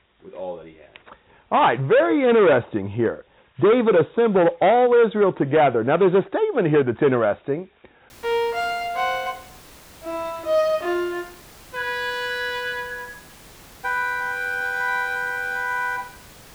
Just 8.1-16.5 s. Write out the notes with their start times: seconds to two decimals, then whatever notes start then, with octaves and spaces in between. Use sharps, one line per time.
8.23 A#4
8.54 F5
8.95 C5 F#5
10.04 E4
10.46 D#5
10.83 F4
11.75 B4 G#6
13.84 B4 G5